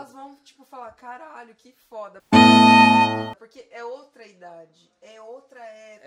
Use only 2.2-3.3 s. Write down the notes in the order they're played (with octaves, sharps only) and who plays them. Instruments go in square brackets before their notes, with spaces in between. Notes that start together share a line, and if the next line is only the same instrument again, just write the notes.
[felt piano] A2 [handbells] A3 B3 [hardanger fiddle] D#5 [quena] A5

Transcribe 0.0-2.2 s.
elas vão, tipo, falar, caralho, que foda.